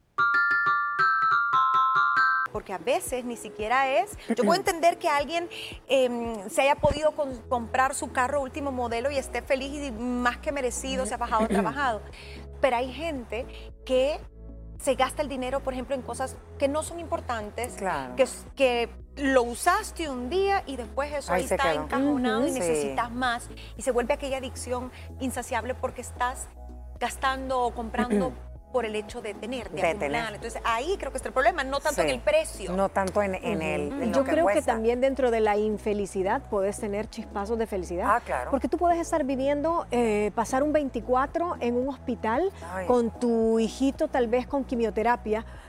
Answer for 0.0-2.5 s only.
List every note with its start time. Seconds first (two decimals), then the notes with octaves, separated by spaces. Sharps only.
0.18 D6 F6
0.34 F6 A6
0.51 F6 A6
0.66 D6 F6
0.99 E6 G6
1.22 E6
1.31 D6 F6
1.53 C6 E6
1.74 C6 E6
1.95 D6 F6
2.17 E6 G6